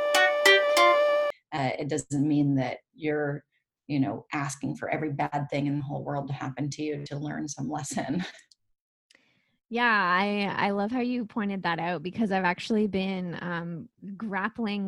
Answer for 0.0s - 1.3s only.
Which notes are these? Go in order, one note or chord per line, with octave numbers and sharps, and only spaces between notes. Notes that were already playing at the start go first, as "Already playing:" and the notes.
Already playing: D5
F#4
G4
F4